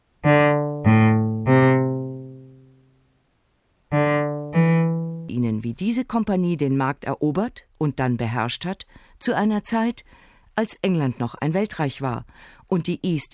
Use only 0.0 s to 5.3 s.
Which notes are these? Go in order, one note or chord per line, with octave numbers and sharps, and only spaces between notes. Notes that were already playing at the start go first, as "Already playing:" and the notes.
D3
A2
C3
D3
E3